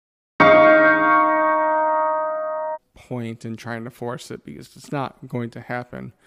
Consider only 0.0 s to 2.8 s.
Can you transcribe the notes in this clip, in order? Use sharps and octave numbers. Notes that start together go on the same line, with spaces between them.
D#4 F5 C#6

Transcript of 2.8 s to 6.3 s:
point in trying to force it because it's not going to happen.